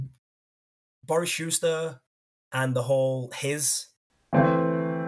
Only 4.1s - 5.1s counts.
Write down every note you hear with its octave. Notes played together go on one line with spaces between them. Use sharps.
E3 A3 C4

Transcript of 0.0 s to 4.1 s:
Boris Schuster and the whole his